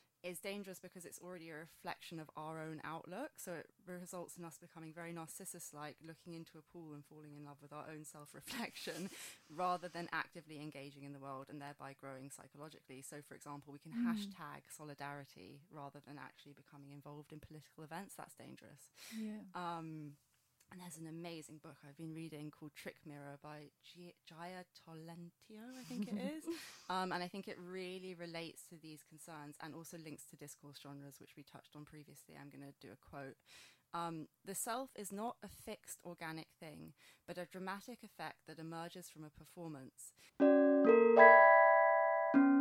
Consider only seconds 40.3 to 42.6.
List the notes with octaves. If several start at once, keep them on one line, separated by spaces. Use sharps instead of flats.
C#4 F#4 D5
A#3 A4 A#4
D5 E5 G5 B5 G#6 B6
B3 C#4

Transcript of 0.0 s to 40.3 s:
is dangerous because it's already a reflection of our own outlook. So it results in us becoming very narcissus like, looking into a pool and falling in love with our own self reflection rather than actively engaging in the world and thereby growing psychologically. So, for example, we can mm. hashtag solidarity rather than actually becoming involved in political events. That's dangerous. Yeah. Um, and there's an amazing book I've been reading called Trick Mirror by G- Jia Tolentino, I think it is. um, and I think it really relates to these concerns and also links to discourse genres, which we touched on previously. I'm going to do a quote. Um, the self is not a fixed organic thing, but a dramatic effect that emerges from a performance.